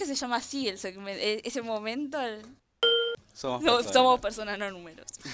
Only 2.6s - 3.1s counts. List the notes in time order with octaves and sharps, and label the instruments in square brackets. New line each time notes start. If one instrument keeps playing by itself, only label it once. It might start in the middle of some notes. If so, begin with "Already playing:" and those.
[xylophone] A#4